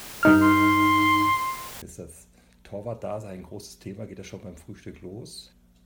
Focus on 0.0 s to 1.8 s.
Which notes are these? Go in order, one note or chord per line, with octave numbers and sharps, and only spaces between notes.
G2 D#4 F6
C6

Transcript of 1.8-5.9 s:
Ist das Torwart-Dasein ein großes Thema? Geht das schon beim Frühstück los?